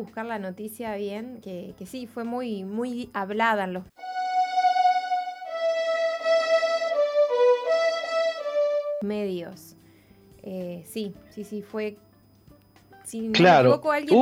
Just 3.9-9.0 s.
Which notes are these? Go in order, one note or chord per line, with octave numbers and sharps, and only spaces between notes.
F#5
E5
E5
D5
B4
E5
E5
D5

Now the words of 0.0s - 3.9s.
buscar la noticia bien, que, sí, fue muy, muy hablada en los